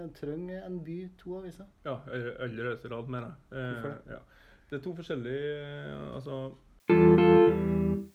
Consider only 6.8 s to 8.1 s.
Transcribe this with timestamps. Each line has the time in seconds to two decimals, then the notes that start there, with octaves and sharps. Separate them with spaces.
6.90 E2 E3 G3 F4 A4
7.18 F4 A4
7.47 E2 E3 G3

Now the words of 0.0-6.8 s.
treng en by to aviser? Ja, aller høyeste grad, mener jeg. Eh, Hvorfor ja. Det er to forskjellige eh, Altså,